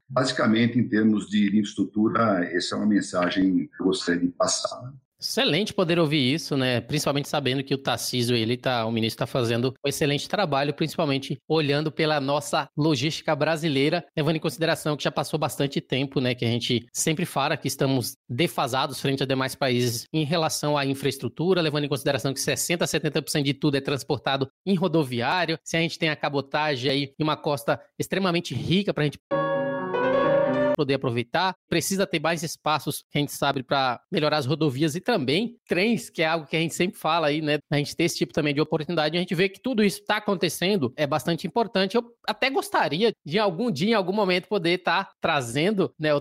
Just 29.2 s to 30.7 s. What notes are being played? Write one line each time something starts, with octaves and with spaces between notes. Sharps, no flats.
D#3 C#5
C3
F#3
B4
C3 C5
C#5
D#3 D5
C3
D5